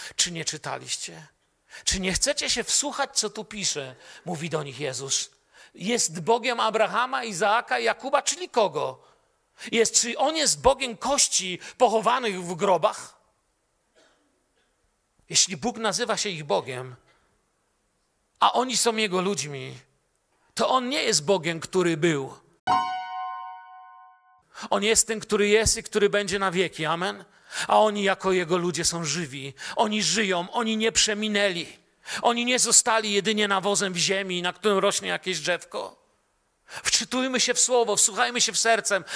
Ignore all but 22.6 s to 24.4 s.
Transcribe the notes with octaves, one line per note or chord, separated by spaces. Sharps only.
F#5 A#5 C6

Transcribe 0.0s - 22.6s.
Czy nie czytaliście? Czy nie chcecie się wsłuchać, co tu pisze? Mówi do nich Jezus jest Bogiem Abrahama, Izaaka i Jakuba, czyli kogo? Jest, czy on jest Bogiem kości pochowanych w grobach? Jeśli Bóg nazywa się ich Bogiem, a oni są Jego ludźmi, to On nie jest Bogiem, który był.